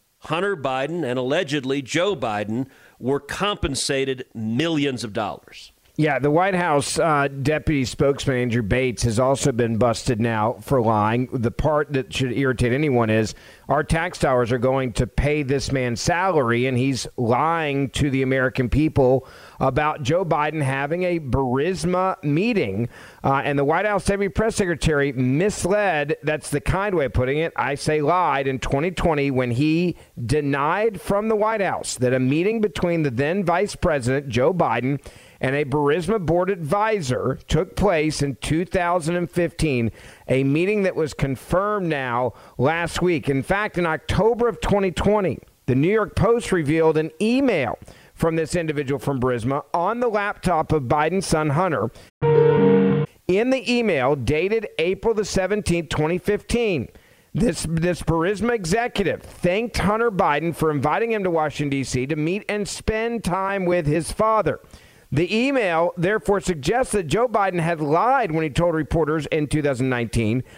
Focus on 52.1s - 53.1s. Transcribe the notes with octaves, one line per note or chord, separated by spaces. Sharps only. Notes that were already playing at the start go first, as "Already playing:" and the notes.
D3 A#4
A4
A#4
G3 A#3 C#4
D3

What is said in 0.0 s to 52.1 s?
Hunter Biden and allegedly Joe Biden were compensated millions of dollars. Yeah, the White House uh, deputy spokesman Andrew Bates has also been busted now for lying. The part that should irritate anyone is our tax dollars are going to pay this man's salary, and he's lying to the American people about Joe Biden having a Burisma meeting. Uh, and the White House deputy press secretary misled, that's the kind way of putting it, I say lied, in 2020 when he denied from the White House that a meeting between the then vice president, Joe Biden, and a Burisma board advisor took place in 2015, a meeting that was confirmed now last week. In fact, in October of 2020, the New York Post revealed an email from this individual from Burisma on the laptop of Biden's son Hunter.